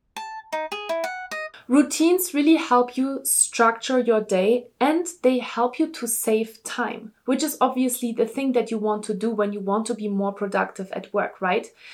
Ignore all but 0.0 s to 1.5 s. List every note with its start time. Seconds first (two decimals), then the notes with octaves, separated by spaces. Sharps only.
0.16 A5
0.52 D#4
0.72 G#4
0.89 E4
1.04 F#5
1.31 D#5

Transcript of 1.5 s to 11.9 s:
Routines really help you structure your day and they help you to save time, which is obviously the thing that you want to do when you want to be more productive at work, right?